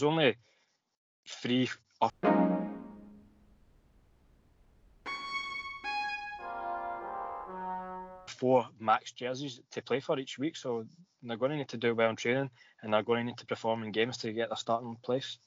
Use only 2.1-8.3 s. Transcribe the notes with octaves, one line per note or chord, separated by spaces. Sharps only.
F3 F#3 G#3 A#3 C#4 D#4
C#6
G#5
G3 A#3 C4 F4
C#2 G3 A#3 G4 G#4 C5
F#3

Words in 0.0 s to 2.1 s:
only three or